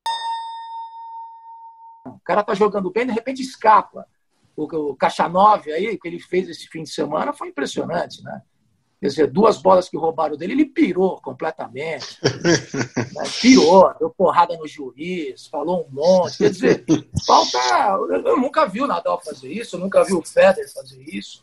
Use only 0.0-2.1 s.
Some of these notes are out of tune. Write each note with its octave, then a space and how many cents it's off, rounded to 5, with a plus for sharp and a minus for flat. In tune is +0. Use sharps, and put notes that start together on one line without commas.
A#5 -35